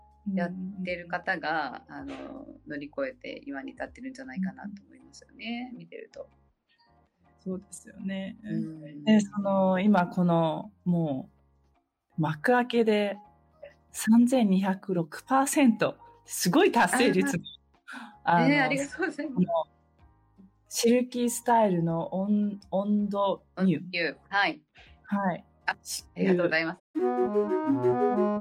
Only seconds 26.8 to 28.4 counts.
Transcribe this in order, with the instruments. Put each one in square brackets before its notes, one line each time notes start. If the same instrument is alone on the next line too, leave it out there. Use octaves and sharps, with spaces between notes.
[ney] D#4
[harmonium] B3 [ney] F#4
[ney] F#4
[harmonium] G#3
[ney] G#4
[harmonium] D#4
[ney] F#4
[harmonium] B2 [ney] C#4
[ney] F#4
[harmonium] B3
[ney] G#4
[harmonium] G#3
[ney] F#4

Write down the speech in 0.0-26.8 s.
やってる方が、あの乗り越えて今に至ってるんじゃないかなと思いますよね見てると。そうですよね。うんで、その、今この、もう、幕開けで 3206%、すごい達成率。あのねありがとうございます。シルキースタイルの温温度入。はい、はい。あありがとうございます。